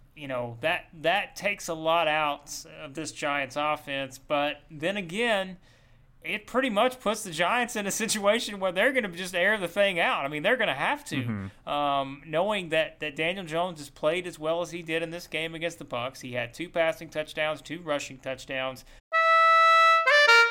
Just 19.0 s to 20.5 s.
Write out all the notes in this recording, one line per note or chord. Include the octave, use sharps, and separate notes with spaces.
E5
C5
D5
A#4